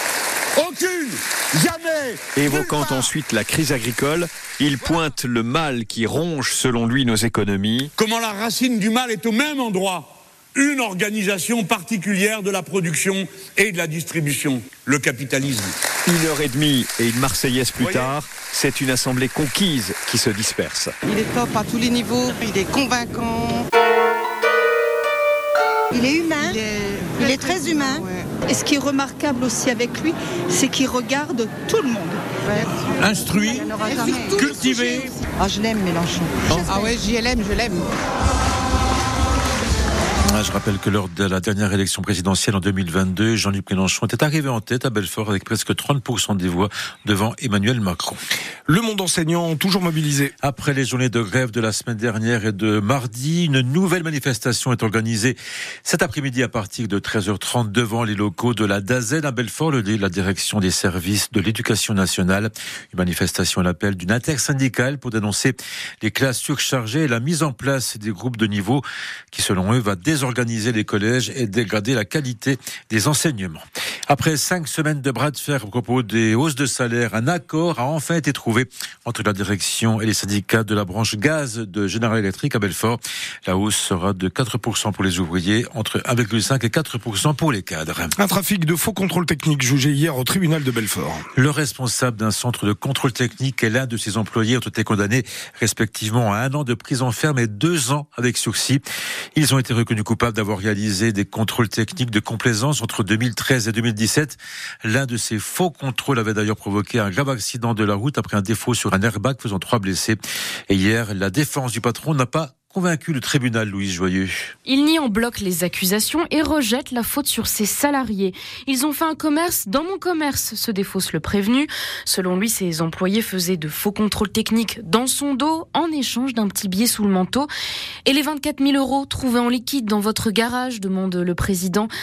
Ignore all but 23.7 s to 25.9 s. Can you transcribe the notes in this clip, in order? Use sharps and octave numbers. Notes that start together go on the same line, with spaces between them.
A3 F4 F#4 A#4
B5
A#4 B4 D5 D#5
D5
A4 F#5 F6